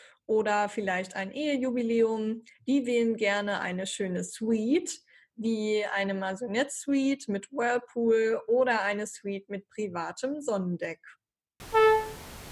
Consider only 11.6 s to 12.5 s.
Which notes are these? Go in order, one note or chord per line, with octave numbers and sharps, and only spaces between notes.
A4